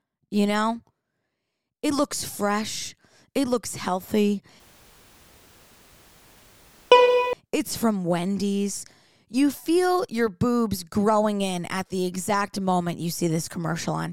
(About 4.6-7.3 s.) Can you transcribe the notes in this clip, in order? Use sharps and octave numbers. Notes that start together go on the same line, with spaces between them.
B4